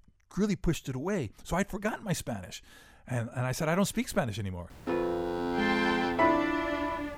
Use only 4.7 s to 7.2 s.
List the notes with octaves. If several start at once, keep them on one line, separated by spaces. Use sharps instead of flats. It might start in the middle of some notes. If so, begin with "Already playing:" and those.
F2 C4 F4 B4
G#3 G5 A5 C6
D4 E4 F4 C#5 E5 B5